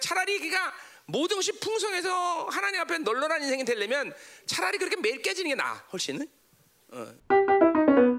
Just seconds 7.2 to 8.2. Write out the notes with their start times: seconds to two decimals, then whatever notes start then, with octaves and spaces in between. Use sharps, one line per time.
7.30 G4
7.48 G4
7.61 E4
7.75 D#4
7.88 C#4
7.97 B3